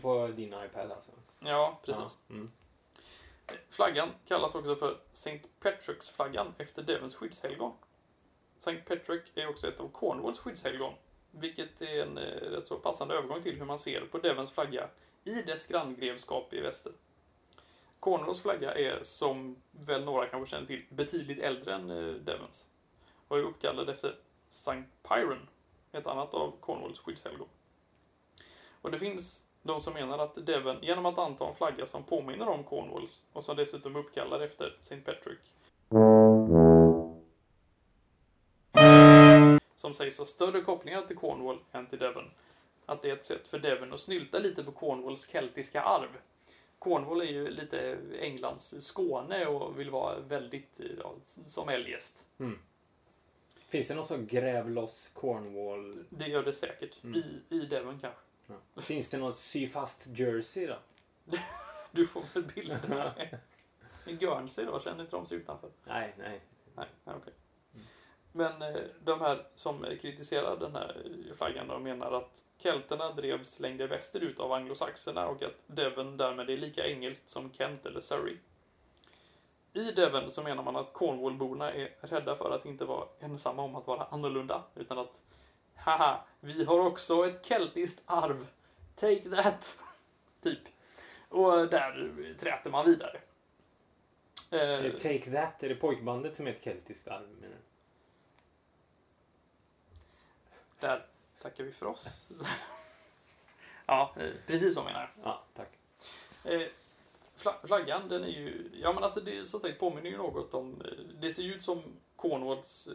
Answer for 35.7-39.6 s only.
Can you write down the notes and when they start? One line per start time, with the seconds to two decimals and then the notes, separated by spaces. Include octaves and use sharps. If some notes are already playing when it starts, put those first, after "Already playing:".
35.92 A2
36.48 E2
38.77 D3 D#5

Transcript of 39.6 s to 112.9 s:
som sägs ha större kopplingar till Cornwall än till Devon, att det är ett sätt för Devon att snylta lite på Cornwalls keltiska arv. Cornwall är ju lite Englands Skåne och vill vara väldigt ja, som eljest. Mm. Finns det någon sån gräv loss Cornwall? Det gör det säkert. Mm. I, I Devon kanske. Ja. Finns det någon sy fast jersey då? Du får väl bilderna. Men Guernsey då, känner inte de sig utanför? Nej, nej. Nej, okej. Men eh, de här som kritiserar den här flaggan de menar att kelterna drevs längre västerut av anglosaxerna och att Devon därmed är lika engelskt som Kent eller Surrey. I Devon så menar man att Cornwallborna är rädda för att inte vara ensamma om att vara annorlunda, utan att haha, vi har också ett keltiskt arv. Take that! typ. Och eh, där träter man vidare. Eh, take That, är det pojkbandet som är ett keltiskt arv menar du? Där tackar vi för oss. ja, eh, precis så menar jag. Ja, tack. Eh, fla- flaggan, den är ju... Ja, men alltså det så sagt påminner ju något om... eh, Det ser ju ut som Cornwalls